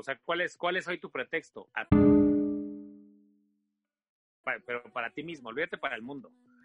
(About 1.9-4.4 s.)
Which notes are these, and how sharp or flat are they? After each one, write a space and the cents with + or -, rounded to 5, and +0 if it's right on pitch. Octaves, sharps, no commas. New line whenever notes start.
G#3 +0 D4 +0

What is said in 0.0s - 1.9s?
O sea, ¿cuál es, cuál es hoy tu pretexto?